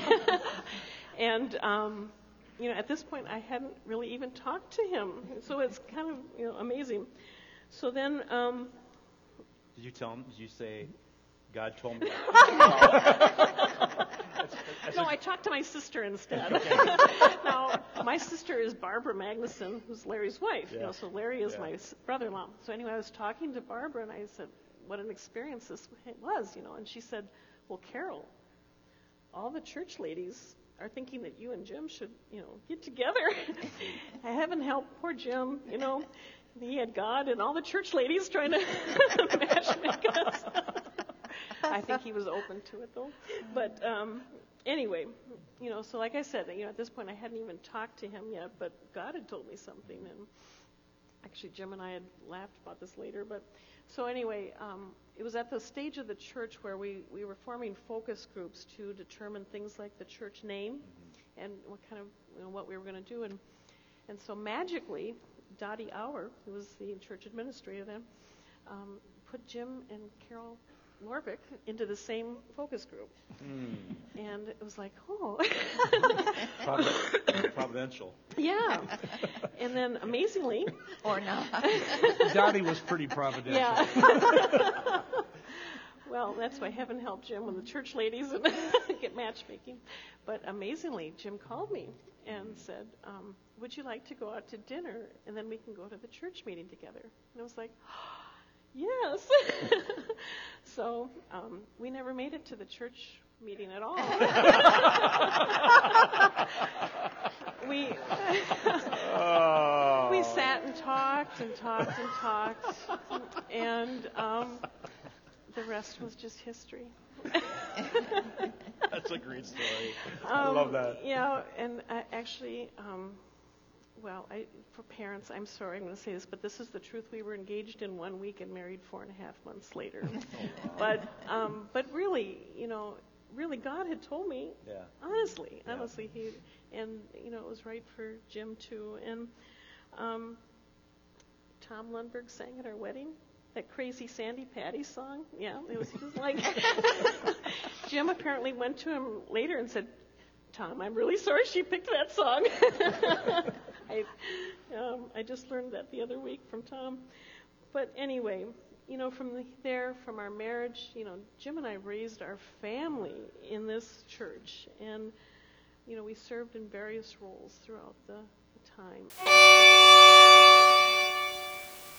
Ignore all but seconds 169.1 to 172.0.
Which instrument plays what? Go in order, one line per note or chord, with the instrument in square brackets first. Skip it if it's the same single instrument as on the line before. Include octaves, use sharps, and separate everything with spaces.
[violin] F#4 D5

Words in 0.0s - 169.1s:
and, um, you know, at this point, I hadn't really even talked to him. So it's kind of, you know, amazing. So then, um, Did you tell him? Did you say, God told me? no, I talked to my sister instead. now, my sister is Barbara Magnuson, who's Larry's wife. You know, so Larry is Yeah. my brother-in-law. So anyway, I was talking to Barbara, and I said, "What an experience this was," you know. And she said, "Well, Carol, all the church ladies are thinking that you and Jim should, you know, get together. I haven't helped poor Jim, you know. He had God and all the church ladies trying to matchmake us. I think he was open to it though. But um, anyway, you know, so like I said, you know, at this point I hadn't even talked to him yet, but God had told me something, and actually Jim and I had laughed about this later. But so anyway, um, it was at the stage of the church where we we were forming focus groups to determine things like the church name and what kind of you know, what we were going to do, and and so magically, Dottie Auer, who was the church administrator then, um, put Jim and Carol Lorvik into the same focus group. And it was like, oh, Provi- Providential. yeah. And then amazingly, Or not. Dottie was pretty providential. yeah. well, that's why heaven helped Jim when the church ladies get matchmaking. But amazingly, Jim called me and said, um, "Would you like to go out to dinner and then we can go to the church meeting together?" And I was like, "Yes." so um, we never made it to the church meeting at all. we we sat and talked and talked and talked, and um, the rest was just history. That's a great story. I love that. Yeah, and I actually, um, well, I, for parents, I'm sorry, I'm going to say this, but this is the truth. We were engaged in one week and married four and a half months later. but, um, but really, you know, really, God had told me. Yeah. Honestly, Yeah. honestly, he, and you know, it was right for Jim too. And um, Tom Lundberg sang at our wedding. That crazy Sandi Patty song, yeah, it was just like Jim apparently went to him later and said, Tom, I'm really sorry she picked that song. I, um, I just learned that the other week from Tom. But anyway, you know, from the, there, from our marriage, you know, Jim and I raised our family in this church. And, you know, we served in various roles throughout the, the time.